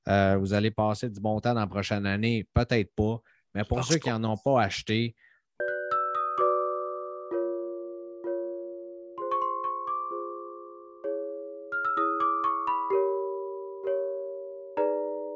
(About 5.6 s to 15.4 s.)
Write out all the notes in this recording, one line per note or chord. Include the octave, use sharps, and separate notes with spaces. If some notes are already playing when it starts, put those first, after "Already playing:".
Already playing: F#4 B4 D5 G6
F#6
E6
D#6
F#4 B4 D5 D6
F4 A#4 C#5
F4 A#4 C#5
F4 G#4 C5 C6
C#6
C6
C#6
D6
F4 G#4 C5
E4 G#4 C#5
F6
E6
E4 G#4 C#5 D#6
D6
C#6
B5
G4 A#4 C#5
G4 A#4 C#5
D#4 G#4 B4 D5 A#5